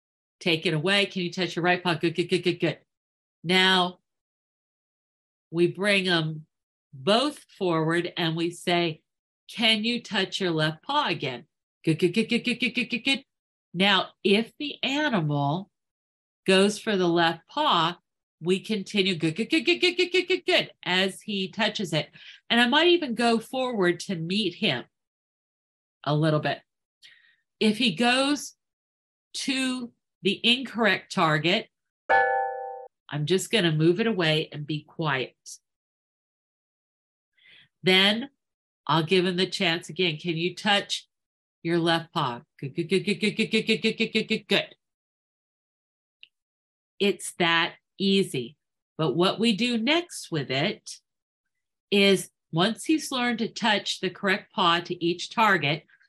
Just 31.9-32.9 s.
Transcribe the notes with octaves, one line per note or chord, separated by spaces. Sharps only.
B4 C5 D#5 G5 A5